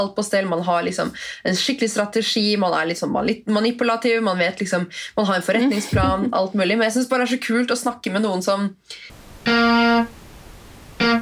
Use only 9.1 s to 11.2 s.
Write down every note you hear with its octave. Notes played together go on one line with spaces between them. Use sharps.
A#3
A#3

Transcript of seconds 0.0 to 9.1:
alt på stell, man har liksom en skikkelig strategi, man er liksom manipulativ, man vet liksom, man har en forretningsplan, alt mulig. Men jeg syns bare det er så kult å snakke med noen som,